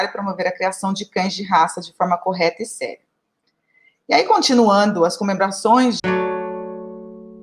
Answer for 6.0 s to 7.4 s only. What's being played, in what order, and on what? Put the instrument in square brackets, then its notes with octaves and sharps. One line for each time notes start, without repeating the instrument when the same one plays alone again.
[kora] F#3 A3 C#5 D5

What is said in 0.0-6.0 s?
e promover a criação de cães de raça de forma correta e séria. E aí, continuando as comemorações